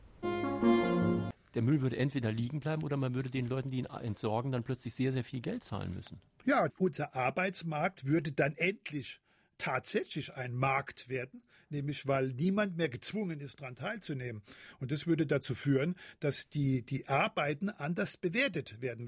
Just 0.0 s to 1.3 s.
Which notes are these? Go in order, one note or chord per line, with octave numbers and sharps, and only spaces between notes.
G#2 F4
C#4
A#3 F4
F3
G#2